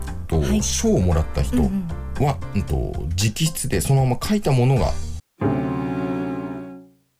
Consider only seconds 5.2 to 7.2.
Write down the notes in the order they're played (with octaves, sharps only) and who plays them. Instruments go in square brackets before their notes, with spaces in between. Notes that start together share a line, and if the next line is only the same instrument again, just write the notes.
[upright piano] D2 C3 [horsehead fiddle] F#3 C#4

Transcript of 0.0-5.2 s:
と賞、をもらった人は、うんと直筆でそのまま書いたものが、